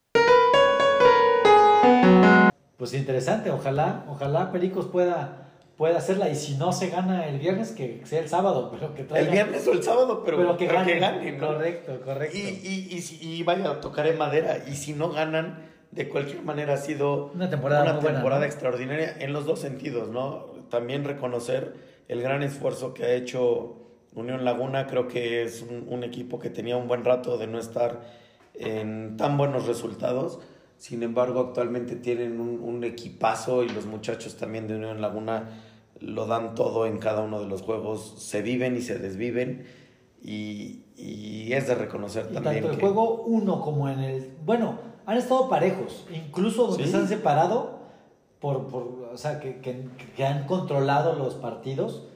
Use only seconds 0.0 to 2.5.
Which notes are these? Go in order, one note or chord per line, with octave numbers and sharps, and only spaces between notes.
A#4
B4
C#5
C#5
B4
A#4
G#4
B3
F#3
G#3